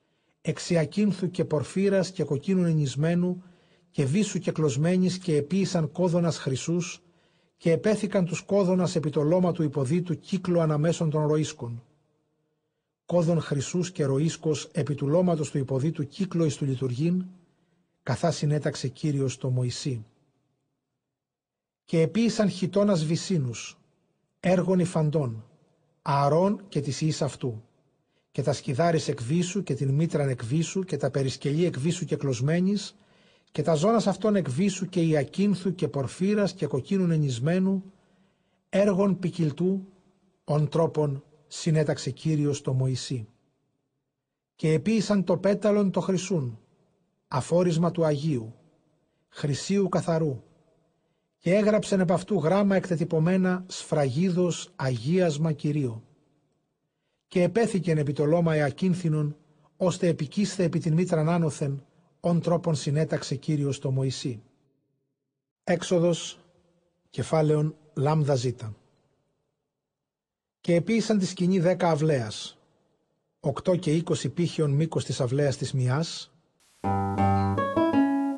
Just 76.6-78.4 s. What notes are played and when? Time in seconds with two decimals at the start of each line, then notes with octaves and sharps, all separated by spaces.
76.84 G2
77.18 G2
77.58 C#5
77.76 E4
77.93 C#4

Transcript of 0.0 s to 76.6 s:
εξιακίνθου και πορφύρας και κοκκίνου ενισμένου και βίσου και κλωσμένης και επίησαν κόδωνας χρυσούς και επέθηκαν τους κόδωνας επί το λόμα του υποδίτου κύκλο αναμέσων των ροίσκων κόδων χρυσούς και ροίσκος επί του λώματος του υποδίτου κύκλο εις του λειτουργήν, καθάς συνέταξε Κύριος το Μωυσή. Και επίησαν χιτώνας βυσίνους, έργων υφαντών, ααρών και της ίης αυτού, και τα σκυδάρις εκβίσου και την μήτραν εκβίσου και τα περισκελή εκβίσου και κλωσμένης, και τα ζώνας αυτών εκβίσου και ιακίνθου και πορφύρας και κοκκίνου ενισμένου, έργων ποικιλτού, ον τρόπον συνέταξε Κύριος το Μωυσή. Και επίησαν το πέταλον το χρυσούν, αφόρισμα του Αγίου, χρυσίου καθαρού, και έγραψεν επ' αυτού γράμμα εκτετυπωμένα σφραγίδος Αγίασμα Κυρίω. Και επέθηκεν επί το λόμα εακίνθινον, ώστε επικίσθε επί την μήτραν άνωθεν, ον τρόπον συνέταξε Κύριος το Μωυσή. Έξοδος, κεφάλαιον λάμδα ζήτα. Και επίησαν τη σκηνή δέκα αυλαίας, οκτώ και είκοσι πύχιον μήκος της αυλαίας της μιας,